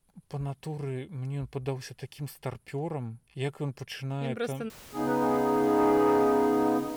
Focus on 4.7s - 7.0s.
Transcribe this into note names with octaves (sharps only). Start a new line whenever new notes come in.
C#3 B3 D#4 G#4
B4
G#4